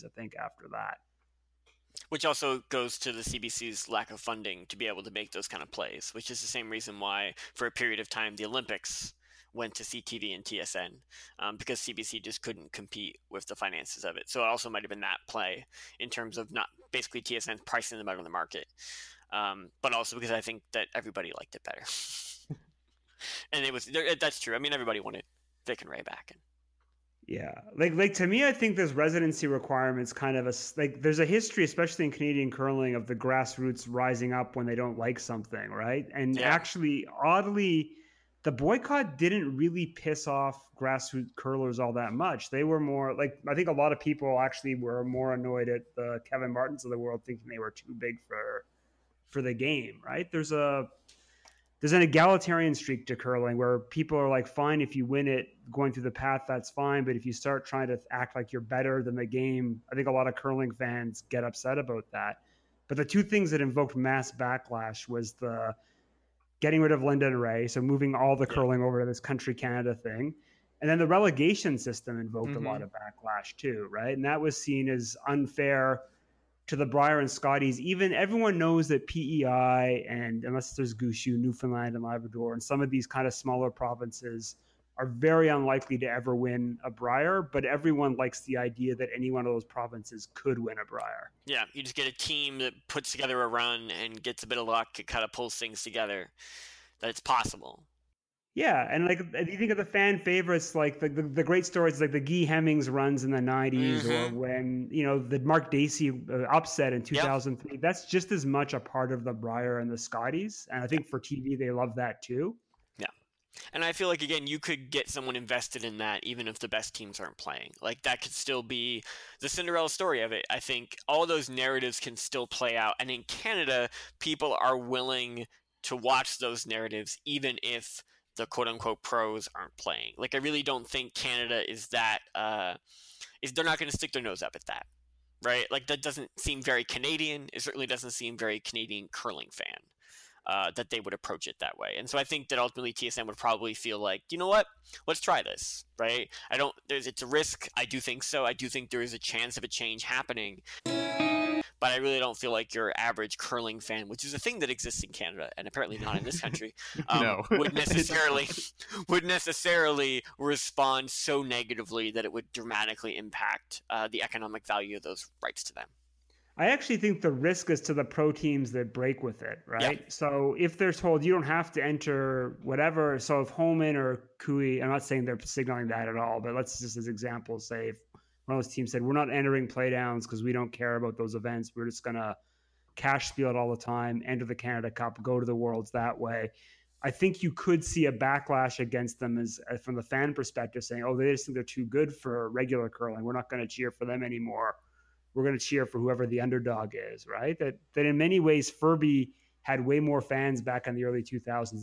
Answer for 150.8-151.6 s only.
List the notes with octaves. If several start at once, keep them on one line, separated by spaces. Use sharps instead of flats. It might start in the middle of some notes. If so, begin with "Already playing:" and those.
C#4 E4
D#4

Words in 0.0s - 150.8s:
I think after that. Which also goes to the CBC's lack of funding to be able to make those kind of plays, which is the same reason why, for a period of time, the Olympics went to CTV and TSN um, because CBC just couldn't compete with the finances of it. So it also might have been that play in terms of not basically TSN pricing them out of the market, um, but also because I think that everybody liked it better. and it was that's true. I mean, everybody wanted Vic and Ray back. And... Yeah, like like to me, I think this residency requirements kind of a like there's a history, especially in Canadian curling, of the grassroots rising up when they don't like something, right? And Yeah. actually, oddly, the boycott didn't really piss off grassroots curlers all that much. They were more like I think a lot of people actually were more annoyed at the Kevin Martins of the world thinking they were too big for for the game, right? There's a there's an egalitarian streak to curling where people are like, fine, if you win it going through the path, that's fine. But if you start trying to act like you're better than the game, I think a lot of curling fans get upset about that. But the two things that invoked mass backlash was the getting rid of Linda and Ray, so moving all the curling over to this country Canada thing. And then the relegation system invoked Mhm. a lot of backlash too, right? And that was seen as unfair to the Brier and Scotties. Even everyone knows that PEI and unless there's Gushue, Newfoundland and Labrador, and some of these kind of smaller provinces are very unlikely to ever win a Brier, but everyone likes the idea that any one of those provinces could win a Brier. Yeah, you just get a team that puts together a run and gets a bit of luck. It kind of pulls things together. That it's possible. Yeah, and like you think of the fan favorites, like the, the, the great stories, like the Guy Hemmings runs in the '90s, Mhm. or when you know the Mark Dacey uh, upset in 2003. That's just as much a part of the Brier and the Scotties, and I think for TV they love that too. And I feel like again, you could get someone invested in that even if the best teams aren't playing. Like that could still be the Cinderella story of it. I think all those narratives can still play out. And in Canada, people are willing to watch those narratives even if the quote unquote pros aren't playing. Like I really don't think Canada is that uh is they're not gonna stick their nose up at that. Right? Like that doesn't seem very Canadian. It certainly doesn't seem very Canadian curling fan uh, that they would approach it that way. And so I think that ultimately TSN would probably feel like, you know what, let's try this, right? I don't. There's it's a risk. I do think so. I do think there is a chance of a change happening,